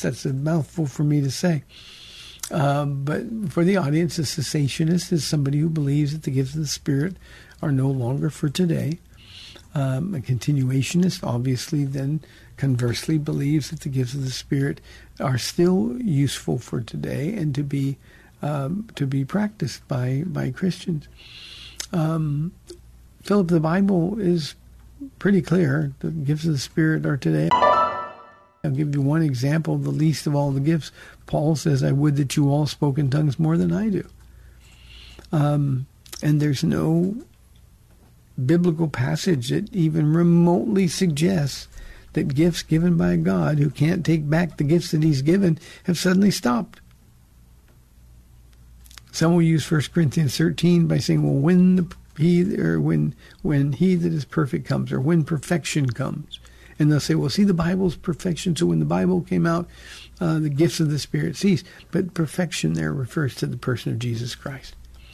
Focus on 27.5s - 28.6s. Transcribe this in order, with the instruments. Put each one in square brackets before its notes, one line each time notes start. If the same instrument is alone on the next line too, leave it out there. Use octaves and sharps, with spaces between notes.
[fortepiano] B5
D5
E6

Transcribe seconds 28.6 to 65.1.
I'll give you one example. The least of all the gifts. Paul says, "I would that you all spoke in tongues more than I do." Um, and there's no biblical passage that even remotely suggests that gifts given by God, who can't take back the gifts that He's given, have suddenly stopped. Some will use 1 Corinthians 13 by saying, well, when the, he or when when he that is perfect comes, or when perfection comes, and they'll say, well, see, the Bible's perfection. So when the Bible came out, uh, the gifts of the Spirit ceased. But perfection there refers to the person of Jesus Christ.